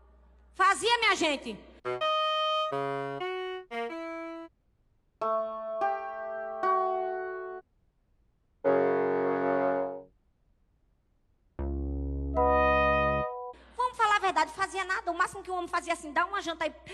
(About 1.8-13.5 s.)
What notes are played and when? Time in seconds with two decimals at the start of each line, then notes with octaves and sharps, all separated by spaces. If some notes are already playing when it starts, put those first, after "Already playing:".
1.84 B2
2.00 D#5
2.71 C#3
3.20 F#4
3.71 A#3
3.89 E4
5.21 A3
5.81 G4
6.63 F#4
8.65 F#2 C#3
11.59 C#2
12.37 B4 D#5 F#5 B5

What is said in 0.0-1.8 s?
Fazia, minha gente.